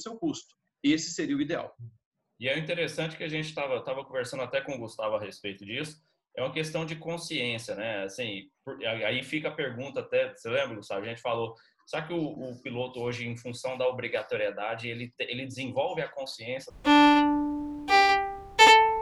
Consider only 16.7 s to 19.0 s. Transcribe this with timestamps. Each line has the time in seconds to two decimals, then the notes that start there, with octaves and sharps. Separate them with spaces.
16.85 D4
17.89 G4
18.58 A4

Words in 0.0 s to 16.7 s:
seu custo. Esse seria o ideal. E é interessante que a gente estava tava conversando até com o Gustavo a respeito disso. É uma questão de consciência, né? Assim, aí fica a pergunta até, você lembra, Gustavo? A gente falou, será que o, o piloto hoje, em função da obrigatoriedade, ele, ele desenvolve a consciência